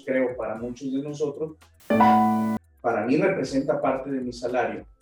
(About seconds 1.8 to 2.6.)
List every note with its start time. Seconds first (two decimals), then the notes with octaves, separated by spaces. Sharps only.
1.90 A2 A3 D5
2.00 F#5 B5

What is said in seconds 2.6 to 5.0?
para mí representa parte de mi salario.